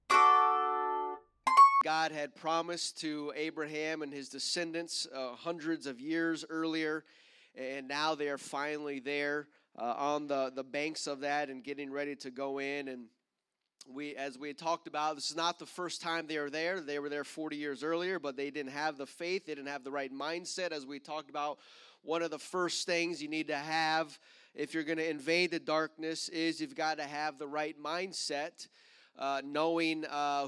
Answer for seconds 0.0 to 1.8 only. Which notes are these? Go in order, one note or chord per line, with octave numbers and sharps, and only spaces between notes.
D4 F#4 A4 D6
C6
C#6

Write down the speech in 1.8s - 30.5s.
God had promised to Abraham and his descendants uh, hundreds of years earlier. And now they are finally there uh, on the, the banks of that and getting ready to go in. And we, as we had talked about, this is not the first time they are there. They were there 40 years earlier, but they didn't have the faith, they didn't have the right mindset. As we talked about, one of the first things you need to have if you're going to invade the darkness is you've got to have the right mindset. Uh, knowing uh,